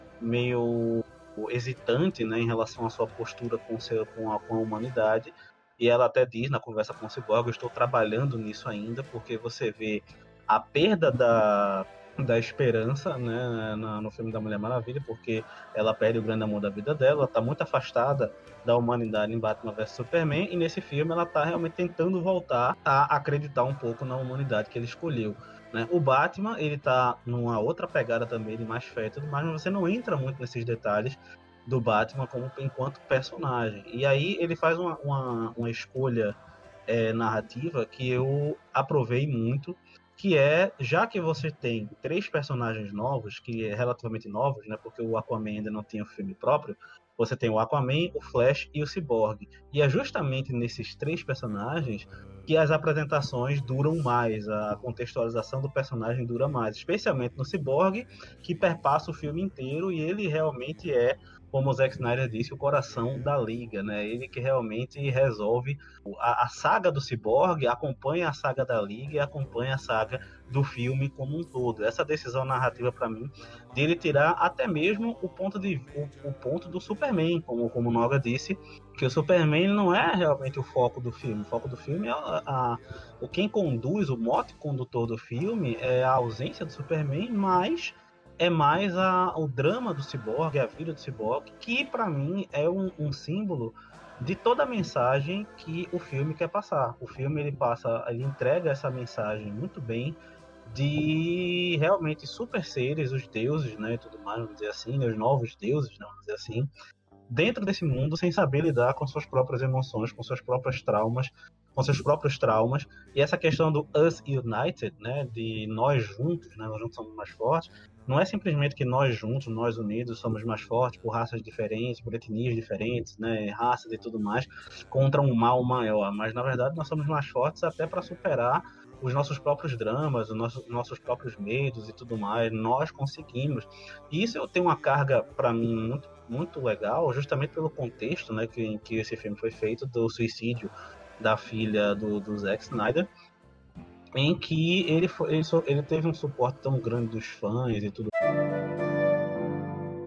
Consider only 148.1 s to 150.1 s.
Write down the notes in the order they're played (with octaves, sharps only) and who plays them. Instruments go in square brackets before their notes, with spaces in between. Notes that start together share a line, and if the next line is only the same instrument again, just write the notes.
[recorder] E5
[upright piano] G2 D3 F3 B3 F4 [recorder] D5
[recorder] B4
[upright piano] G2 D3 F3 B3 F4 [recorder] D5
[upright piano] G2 D3 F3 B3 F4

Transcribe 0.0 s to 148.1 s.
meio hesitante, né, em relação à sua postura com, seu, com, a, com a humanidade. E ela até diz na conversa com o Cyborg, eu estou trabalhando nisso ainda, porque você vê a perda da, da esperança né, no filme da Mulher Maravilha, porque ela perde o grande amor da vida dela, ela está muito afastada da humanidade em Batman vs Superman, e nesse filme ela está realmente tentando voltar a acreditar um pouco na humanidade que ele escolheu. Né? O Batman, ele tá numa outra pegada também de mais fé e tudo mais, mas você não entra muito nesses detalhes do Batman como enquanto personagem. E aí ele faz uma, uma, uma escolha é, narrativa que eu aprovei muito, que é, já que você tem três personagens novos, que é relativamente novos, né, porque o Aquaman ainda não tinha um filme próprio, você tem o Aquaman, o Flash e o Cyborg. E é justamente nesses três personagens que as apresentações duram mais, a contextualização do personagem dura mais, especialmente no Cyborg, que perpassa o filme inteiro e ele realmente é como o Zack Snyder disse, o coração da liga, né? Ele que realmente resolve a, a saga do Cyborg, acompanha a saga da liga e acompanha a saga do filme como um todo. Essa decisão narrativa para mim dele tirar até mesmo o ponto de o, o, ponto do Superman, como como Noga disse, que o Superman não é realmente o foco do filme. O foco do filme é a, a o quem conduz, o mote condutor do filme é a ausência do Superman, mas é mais a, o drama do Cyborg, a vida do Cyborg, que para mim é um, um, símbolo de toda a mensagem que o filme quer passar. O filme ele passa, ele entrega essa mensagem muito bem de realmente super seres, os deuses, né, tudo mais, vamos dizer assim, né, os novos deuses, né, vamos dizer assim, dentro desse mundo sem saber lidar com suas próprias emoções, com seus próprios traumas, com seus próprios traumas. E essa questão do us united, né, de nós juntos, né, nós juntos somos mais fortes, não é simplesmente que nós juntos, nós unidos, somos mais fortes por raças diferentes, por etnias diferentes, né, raças e tudo mais, contra um mal maior, mas na verdade nós somos mais fortes até para superar os nossos próprios dramas, os nossos, nossos próprios medos e tudo mais, nós conseguimos. E isso eu tenho uma carga para mim muito, muito legal, justamente pelo contexto, né, que, em que esse filme foi feito do suicídio da filha do, do Zack Snyder em que ele, foi, ele, ele, teve um suporte tão grande dos fãs e tudo